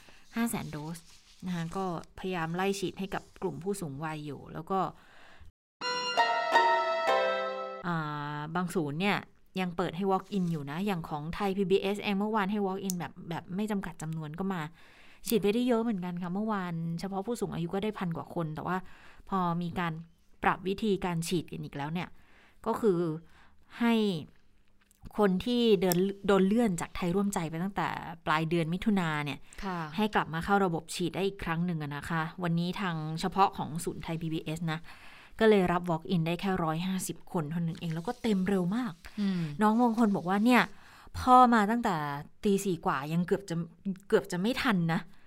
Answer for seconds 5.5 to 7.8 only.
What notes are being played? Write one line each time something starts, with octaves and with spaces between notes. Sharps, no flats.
B4 F6
E5 F5 A#5
F4 F#4 A#5
G3 C5